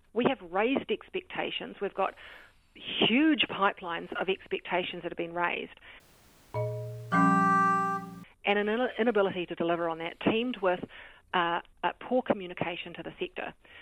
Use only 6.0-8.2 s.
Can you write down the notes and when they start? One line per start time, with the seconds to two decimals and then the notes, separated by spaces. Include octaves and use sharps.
6.54 A#2 D#5
7.12 F3 G3 C#4 G4